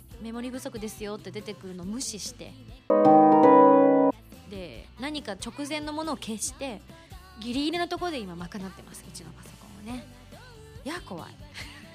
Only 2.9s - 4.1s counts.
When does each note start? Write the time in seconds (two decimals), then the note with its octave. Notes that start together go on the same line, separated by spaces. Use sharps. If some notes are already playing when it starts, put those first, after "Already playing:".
Already playing: G#3 B3 D#4 C#5 D#5
3.05 D#3
3.32 A#4
3.43 C#4 B4